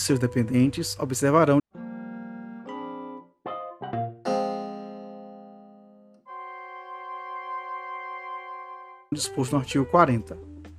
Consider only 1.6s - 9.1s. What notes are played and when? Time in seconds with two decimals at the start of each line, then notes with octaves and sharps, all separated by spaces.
1.75 F3 G3 A#3
2.66 F3 C4 D4 G#4 B5
3.46 F4 C5 D#5
3.81 C2 G4 F#5
3.93 A#2 F5
4.25 F3 G#3 C4
6.28 F#4 C5 C#5 G5 C6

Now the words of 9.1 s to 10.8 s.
disposto no artigo 40.